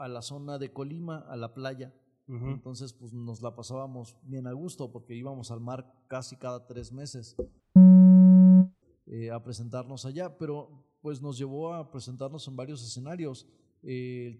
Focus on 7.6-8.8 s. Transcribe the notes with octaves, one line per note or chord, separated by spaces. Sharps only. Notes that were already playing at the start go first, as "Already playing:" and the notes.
F#3